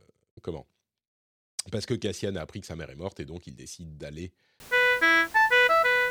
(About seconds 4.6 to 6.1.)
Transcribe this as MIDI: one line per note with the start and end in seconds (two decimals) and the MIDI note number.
4.72 4.95 71
5.02 5.22 64
5.35 5.46 81
5.51 5.65 71
5.69 5.82 76
5.84 6.08 71